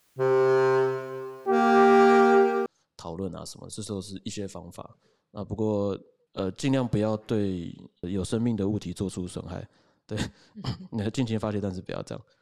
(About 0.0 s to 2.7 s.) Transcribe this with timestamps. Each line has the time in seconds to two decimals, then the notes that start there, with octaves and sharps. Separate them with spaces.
0.19 C3
1.48 A#3 G4